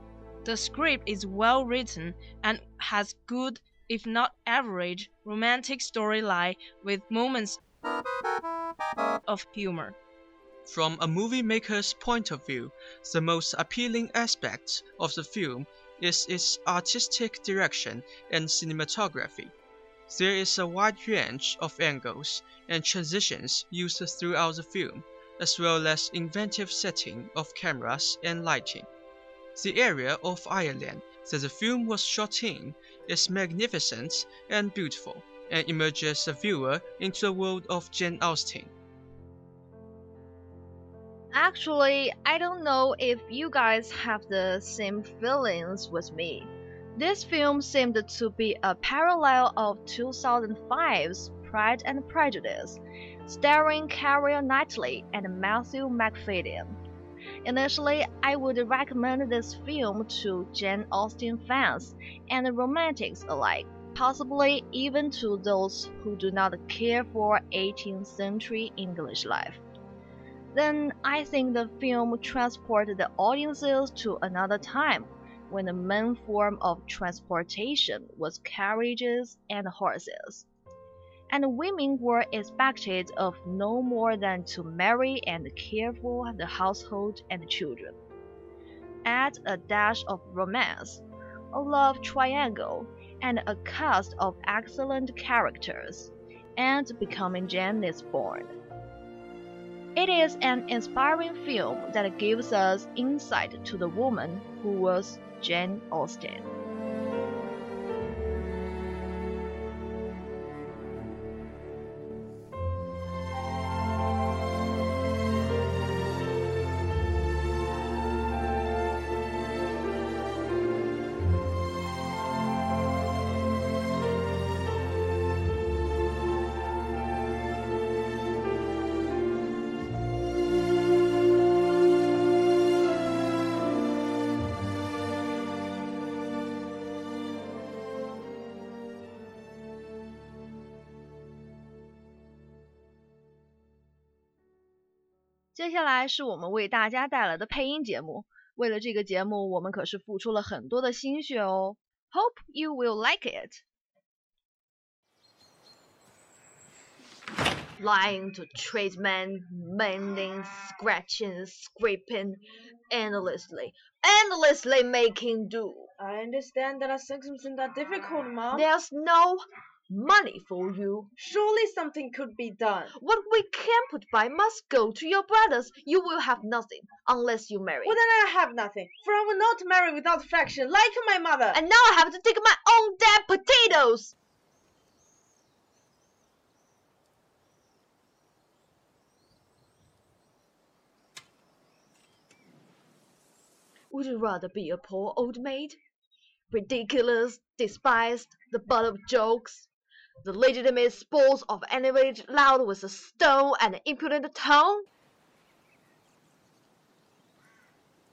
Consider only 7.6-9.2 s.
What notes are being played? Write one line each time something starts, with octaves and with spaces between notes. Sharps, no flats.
B3 D4 E4 A#4 A#5 F6
B4 C5 D#6
F#4 A4 A#4 G5 G#5
E4
D#5 G5 G#5 A#5 D6
G#3 A#3 C#4 E5 G#5 D#6